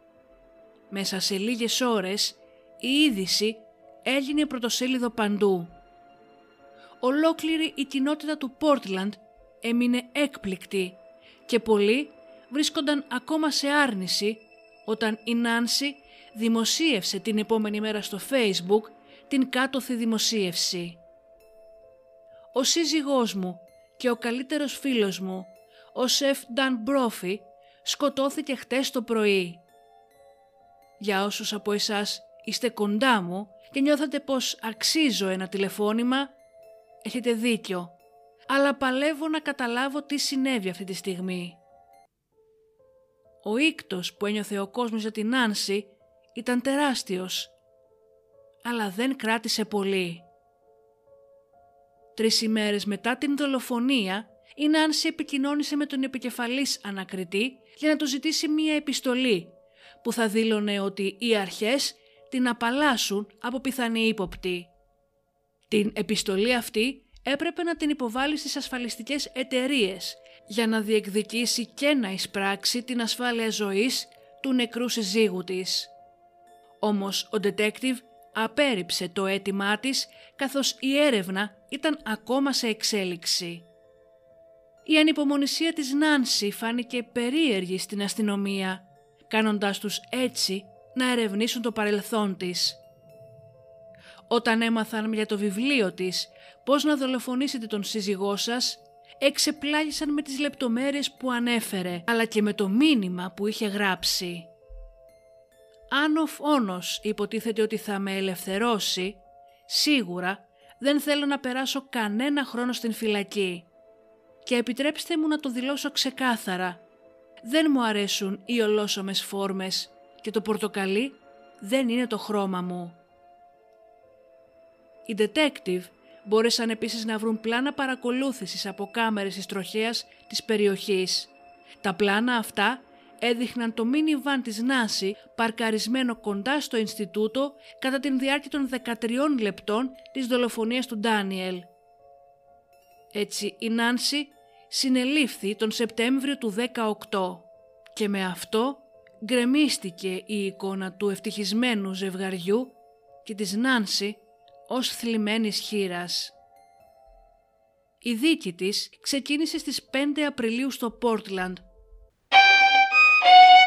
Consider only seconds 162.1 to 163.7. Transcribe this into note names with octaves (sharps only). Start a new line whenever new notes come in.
G5
D#6
F#5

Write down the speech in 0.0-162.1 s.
Μέσα σε λίγες ώρες η είδηση έγινε πρωτοσέλιδο παντού. Ολόκληρη η κοινότητα του Πόρτλαντ έμεινε έκπληκτη και πολλοί βρίσκονταν ακόμα σε άρνηση όταν η Νάνση δημοσίευσε την επόμενη μέρα στο Facebook την κάτωθη δημοσίευση. Ο σύζυγός μου και ο καλύτερος φίλος μου, ο Σεφ Νταν Μπρόφι, σκοτώθηκε χτες το πρωί. Για όσους από εσάς είστε κοντά μου και νιώθετε πως αξίζω ένα τηλεφώνημα, έχετε δίκιο. Αλλά παλεύω να καταλάβω τι συνέβη αυτή τη στιγμή. Ο ίκτος που ένιωθε ο κόσμος για την Άνση ήταν τεράστιος, αλλά δεν κράτησε πολύ. Τρεις ημέρες μετά την δολοφονία, η Νάνση επικοινώνησε με τον επικεφαλής ανακριτή για να του ζητήσει μία επιστολή που θα δήλωνε ότι οι αρχές την απαλλάσσουν από πιθανή ύποπτη. Την επιστολή αυτή έπρεπε να την υποβάλει στις ασφαλιστικές εταιρείες για να διεκδικήσει και να εισπράξει την ασφάλεια ζωής του νεκρού συζύγου της. Όμως ο detective απέρριψε το αίτημά της καθώς η έρευνα ήταν ακόμα σε εξέλιξη. Η ανυπομονησία της Νάνση φάνηκε περίεργη στην αστυνομία, κάνοντάς τους έτσι να ερευνήσουν το παρελθόν της. Όταν έμαθαν για το βιβλίο της πώς να δολοφονήσετε τον σύζυγό σας, εξεπλάγησαν με τις λεπτομέρειες που ανέφερε, αλλά και με το μήνυμα που είχε γράψει. Αν ο φόνος υποτίθεται ότι θα με ελευθερώσει, σίγουρα δεν θέλω να περάσω κανένα χρόνο στην φυλακή. Και επιτρέψτε μου να το δηλώσω ξεκάθαρα. Δεν μου αρέσουν οι ολόσωμες φόρμες και το πορτοκαλί δεν είναι το χρώμα μου. Οι detective μπόρεσαν επίσης να βρουν πλάνα παρακολούθησης από κάμερες της τροχέας της περιοχής. Τα πλάνα αυτά έδειχναν το μίνι της Νάση παρκαρισμένο κοντά στο Ινστιτούτο κατά την διάρκεια των 13 λεπτών της δολοφονίας του Ντάνιελ. Έτσι η Νάνση συνελήφθη τον Σεπτέμβριο του 18 και με αυτό γκρεμίστηκε η εικόνα του ευτυχισμένου ζευγαριού και της Νάνση ως θλιμμένης χείρας. Η δίκη της ξεκίνησε στις 5 Απριλίου στο Πόρτλαντ.